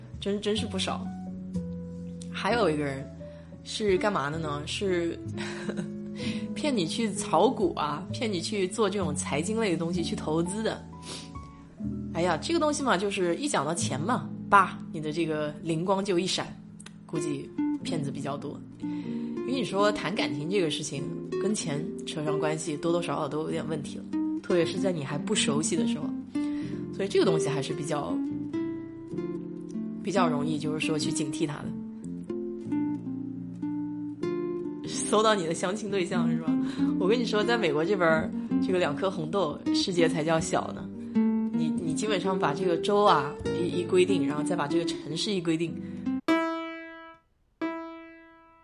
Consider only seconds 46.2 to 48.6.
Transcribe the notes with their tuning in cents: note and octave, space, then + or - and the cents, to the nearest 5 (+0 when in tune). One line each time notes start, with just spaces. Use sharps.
E4 -10
E4 -5